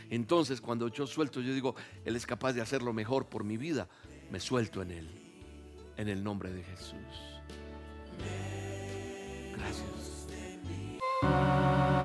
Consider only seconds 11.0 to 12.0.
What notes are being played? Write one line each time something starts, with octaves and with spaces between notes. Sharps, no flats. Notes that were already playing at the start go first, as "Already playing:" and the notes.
Already playing: C5
D2 C#3 F#3